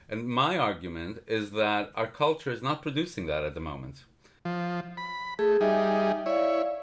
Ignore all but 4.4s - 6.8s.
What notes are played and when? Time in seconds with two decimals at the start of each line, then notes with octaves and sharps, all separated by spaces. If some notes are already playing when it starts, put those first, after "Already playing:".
4.45 F3
4.97 B5
5.39 A3 G#4
5.61 G3 D#4 G#4 E5
6.26 E4 C#5 D5 F5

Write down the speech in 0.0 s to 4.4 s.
And my argument is that our culture is not producing that at the moment,